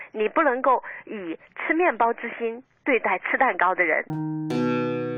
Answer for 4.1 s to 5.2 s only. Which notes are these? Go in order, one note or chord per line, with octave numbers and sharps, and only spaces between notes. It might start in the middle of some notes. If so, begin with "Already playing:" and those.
Already playing: D#3
B2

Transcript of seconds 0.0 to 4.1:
你不能够以吃面包之心对待吃蛋糕的人。